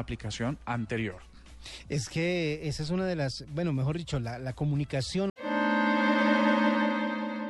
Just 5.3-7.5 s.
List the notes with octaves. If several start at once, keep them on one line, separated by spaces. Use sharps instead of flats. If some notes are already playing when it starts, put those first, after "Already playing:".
A3 B3 D4 D#4 C5 C#5